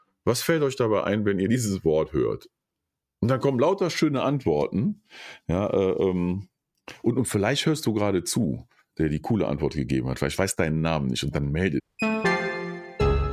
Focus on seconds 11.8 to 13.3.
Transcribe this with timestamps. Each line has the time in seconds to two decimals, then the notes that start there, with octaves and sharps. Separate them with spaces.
11.99 A3 D#7
12.24 F3 G4 A6 C7
12.99 G1 C#2 G#4 E6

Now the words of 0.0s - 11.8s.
was fällt euch dabei ein, wenn ihr dieses Wort hört? Und dann kommen lauter schöne Antworten, ja, äh, ähm, und, und vielleicht hörst du gerade zu der die coole Antwort gegeben hat, weil ich weiß deinen Namen nicht und dann melde